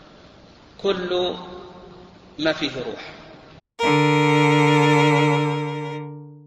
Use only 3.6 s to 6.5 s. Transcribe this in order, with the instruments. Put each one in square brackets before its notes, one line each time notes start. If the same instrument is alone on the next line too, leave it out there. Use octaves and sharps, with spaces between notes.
[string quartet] D3 A#4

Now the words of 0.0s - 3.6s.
كل ما فيه روح